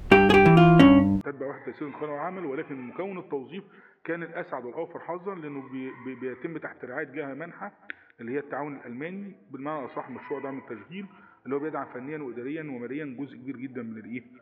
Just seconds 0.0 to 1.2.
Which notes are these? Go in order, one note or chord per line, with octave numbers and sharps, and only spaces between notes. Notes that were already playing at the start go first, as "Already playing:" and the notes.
G2 G4
G#4
G4
E3
F4
G2 C#4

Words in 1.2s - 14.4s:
تتبع وحدة تيسير الانتقال والعمل ولكن مكون التوظيف كان الأسعد والأوفر حظا لأنه بي بي بيتم تحت رعاية جهة منحة اللي هي التعاون الألماني. بالمعنى الأصح مشروع دعم التشغيل اللي هو بيدعم فنيا وإداريا وماليا جزء كبير جدا من الإيه؟